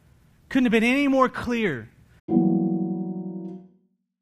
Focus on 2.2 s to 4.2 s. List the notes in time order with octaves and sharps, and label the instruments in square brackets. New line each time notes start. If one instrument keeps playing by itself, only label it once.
[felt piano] E3 F#3 G3 A#3 B3